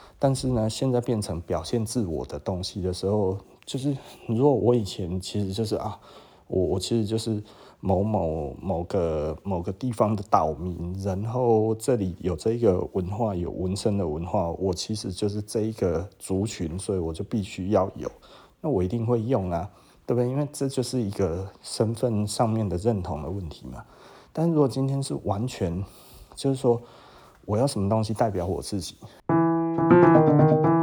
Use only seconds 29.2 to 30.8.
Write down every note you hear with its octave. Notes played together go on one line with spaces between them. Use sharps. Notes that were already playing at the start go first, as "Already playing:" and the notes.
E3
E3
F3
E3
D#3
D3
D#3
D#3
E3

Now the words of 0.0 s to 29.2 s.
但是呢，现在变成表现自我的东西的时候，就是如果我以前其实就是啊，我我其实就是某某某个某个地方的岛民，然后这里有这个文化，有纹身的文化，我其实就是这一个族群，所以我就必须要有，那我一定会用啊。对不对？因为这就是一个身份上面的认同的问题嘛。但是如果今天是完全，就是说我要什么东西代表我自己，